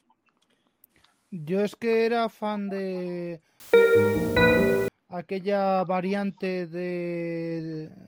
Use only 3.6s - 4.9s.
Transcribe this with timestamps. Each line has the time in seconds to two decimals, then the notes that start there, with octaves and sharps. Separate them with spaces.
3.73 G3 A#4
3.95 G#2
4.15 A#1
4.36 A#1 B4
4.57 G3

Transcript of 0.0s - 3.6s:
Yo es que era fan de